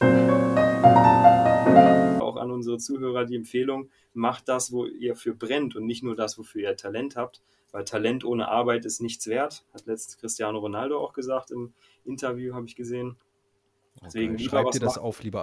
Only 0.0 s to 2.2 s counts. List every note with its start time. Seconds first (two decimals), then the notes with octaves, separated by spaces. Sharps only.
0.01 A#2 F#3 C4 C5
0.28 C#5
0.57 D#5
0.83 A#2 F#3 C4 F5
0.96 A#5
1.04 A5
1.24 F5
1.46 D#5
1.66 C#3 F#3 A3 C4 D#5
1.76 F5
1.86 D#5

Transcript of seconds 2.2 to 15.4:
auch an unsere Zuhörer die Empfehlung, macht das, wo ihr für brennt und nicht nur das, wofür ihr Talent habt, weil Talent ohne Arbeit ist nichts wert, hat letztens Cristiano Ronaldo auch gesagt im Interview, habe ich gesehen. Deswegen okay, schreib dir das machen. auf, lieber